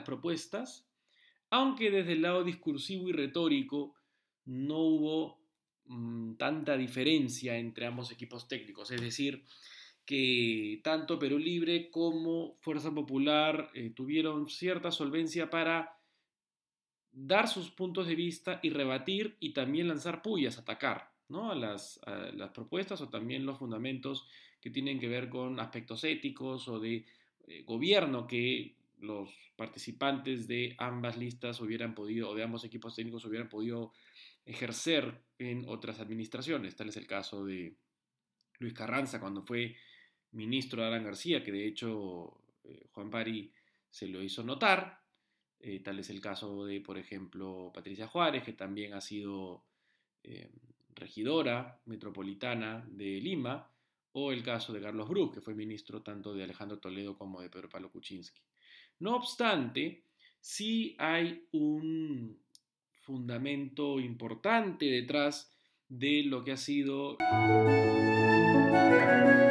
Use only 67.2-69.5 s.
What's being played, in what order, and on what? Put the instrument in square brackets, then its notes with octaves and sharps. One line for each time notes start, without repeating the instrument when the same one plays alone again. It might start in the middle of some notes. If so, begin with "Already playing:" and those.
Already playing: [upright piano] E4 [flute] F#5
[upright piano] A2
A3
[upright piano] C#4 [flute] A5
[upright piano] A2
A3
E4
E3
C#4
[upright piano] E4 [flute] F#5
[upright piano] B2 [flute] B4
[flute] E5
[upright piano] B3 [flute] C#5
[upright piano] C#4 [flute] C#5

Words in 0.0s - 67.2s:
propuestas, aunque desde el lado discursivo y retórico no hubo mm, tanta diferencia entre ambos equipos técnicos. Es decir, que tanto Perú Libre como Fuerza Popular eh, tuvieron cierta solvencia para dar sus puntos de vista y rebatir y también lanzar pullas, atacar a, las, las, propuestas o también los fundamentos que tienen que ver con aspectos éticos o de eh, gobierno que los participantes de ambas listas hubieran podido, o de ambos equipos técnicos hubieran podido ejercer en otras administraciones. Tal es el caso de Luis Carranza cuando fue ministro de Alan García, que de hecho eh, Juan Pari se lo hizo notar. Eh, tal es el caso de, por ejemplo, Patricia Juárez, que también ha sido regidora metropolitana de Lima, o el caso de Carlos Bruz, que fue ministro tanto de Alejandro Toledo como de Pedro Pablo Kuczynski. No obstante, sí hay un fundamento importante detrás de lo que ha sido